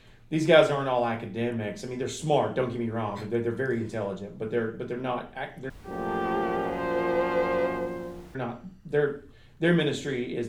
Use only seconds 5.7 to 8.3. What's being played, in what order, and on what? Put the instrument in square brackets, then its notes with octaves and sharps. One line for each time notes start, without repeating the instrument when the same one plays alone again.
[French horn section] F#2 A#2 F3 [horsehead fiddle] A3 G4
[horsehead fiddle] C5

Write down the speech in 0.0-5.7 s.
These guys aren't all academics. I mean, they're smart. Don't get me wrong. They're, they're very intelligent, but they're but they're not they're